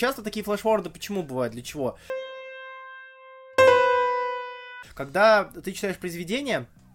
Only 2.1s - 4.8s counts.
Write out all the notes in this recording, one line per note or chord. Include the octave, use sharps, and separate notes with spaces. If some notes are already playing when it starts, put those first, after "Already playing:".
Already playing: C5
C5
B4